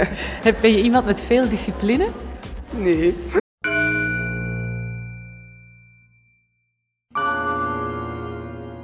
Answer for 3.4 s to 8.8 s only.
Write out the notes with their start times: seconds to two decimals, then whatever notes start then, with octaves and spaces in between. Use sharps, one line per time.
3.64 A#1 D#4 G#4 E5 F#6 D7
7.15 E2 A#2 C#3 D4 F4 D6 F#6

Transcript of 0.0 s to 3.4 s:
ben je iemand met veel discipline? Nee.